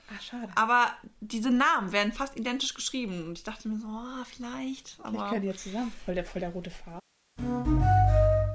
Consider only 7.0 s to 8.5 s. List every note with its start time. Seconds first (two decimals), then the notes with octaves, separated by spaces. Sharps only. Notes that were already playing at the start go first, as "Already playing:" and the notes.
7.39 C#3 B3
7.65 G#1 C3 D#4
7.79 G1 F#5
8.06 D#5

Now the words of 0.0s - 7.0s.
Ah, schade. Aber diese Namen werden fast identisch geschrieben. Und ich dachte mir so, oh, vielleicht. Vielleicht Aber können die ja zusammen. Voll der, voll der rote Faden.